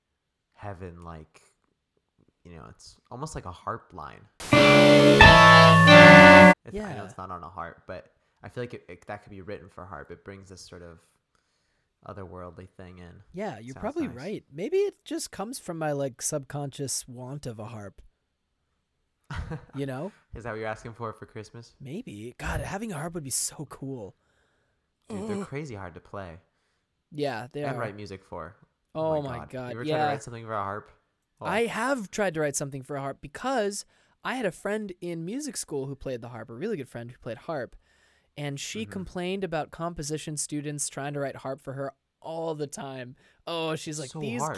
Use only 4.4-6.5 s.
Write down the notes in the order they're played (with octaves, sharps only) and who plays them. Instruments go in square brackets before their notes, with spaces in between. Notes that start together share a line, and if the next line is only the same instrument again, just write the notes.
[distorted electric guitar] C#2 [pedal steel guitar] D4
[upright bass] G#2 E3 [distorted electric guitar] B4 E5 [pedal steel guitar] C#5 D#5 A5
[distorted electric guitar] F#2 G5 [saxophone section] F#3 D4